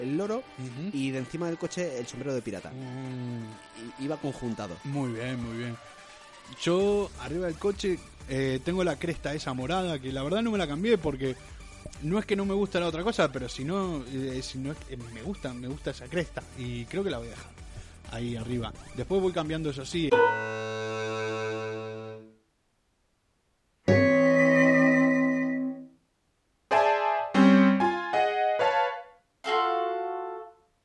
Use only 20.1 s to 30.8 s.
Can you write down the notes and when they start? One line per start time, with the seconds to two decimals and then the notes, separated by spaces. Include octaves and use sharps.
20.11 A2 B4 A#5 B5
23.88 E3 C4 C#5 D#5 B6
26.71 G#4 C5 D5 E5 G#5 A5
27.34 G3 C4 C#4 C5
27.80 F4 G#5
28.13 G#4 D#5 F#5
28.59 B4 C#5 F5 A5
29.44 F4 F#4 A4 F5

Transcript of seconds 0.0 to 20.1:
el loro Ujú. y de encima del coche el sombrero de pirata. Mm, I- iba conjuntado. Muy bien, muy bien. Yo, arriba del coche, eh, tengo la cresta esa morada, que la verdad no me la cambié porque no es que no me gusta la otra cosa, pero si no, eh, si no me gusta, me gusta esa cresta y creo que la voy a dejar ahí arriba. Después voy cambiando eso sí,